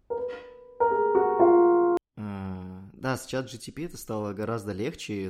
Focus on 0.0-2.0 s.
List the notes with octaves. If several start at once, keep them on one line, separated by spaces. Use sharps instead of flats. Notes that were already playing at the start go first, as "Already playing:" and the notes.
A#4
B4
A#4
G#4
F#4
F4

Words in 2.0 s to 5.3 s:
А, да, с чат GTP это стало гораздо легче.